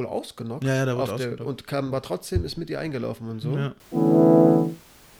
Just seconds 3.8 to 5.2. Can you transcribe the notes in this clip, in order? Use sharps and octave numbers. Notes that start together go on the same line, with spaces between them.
D3 E3 A3 B3 C#4 E4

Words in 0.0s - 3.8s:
ausgenockt. Ja, ja, der wurde der, ausgenockt. Und kam, war trotzdem, ist mit ihr eingelaufen und so. Ja.